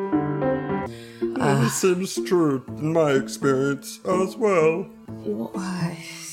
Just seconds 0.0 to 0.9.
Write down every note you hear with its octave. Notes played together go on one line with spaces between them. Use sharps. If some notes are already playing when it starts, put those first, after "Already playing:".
Already playing: G3
D3
C4
G3